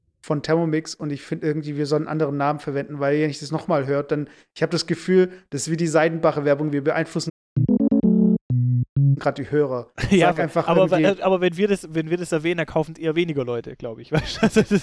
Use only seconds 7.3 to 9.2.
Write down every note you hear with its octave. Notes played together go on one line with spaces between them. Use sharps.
B2 D#3
G#3 B3
A3 C#4
A3 C#4
F#3 A3
B2
C#3